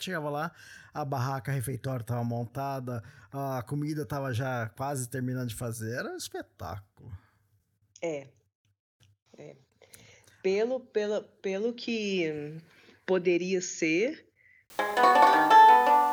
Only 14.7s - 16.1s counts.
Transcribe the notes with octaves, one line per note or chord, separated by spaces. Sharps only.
G#3
B3
F#4
D4
F#4
G4
D#3
G#3 A4
B3
D4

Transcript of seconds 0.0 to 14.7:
chegava lá, a barraca a refeitório estava montada, a comida estava já quase terminando de fazer, era um espetáculo. É. é. Pelo, pelo, pelo que poderia ser,